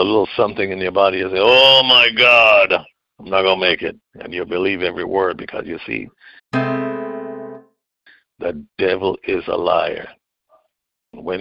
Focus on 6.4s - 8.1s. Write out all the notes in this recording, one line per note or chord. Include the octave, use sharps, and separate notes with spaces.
C3 G#3 A3 B3 C4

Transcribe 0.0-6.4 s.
a little something in your body, you say, Oh my God, I'm not going to make it. And you believe every word because you see,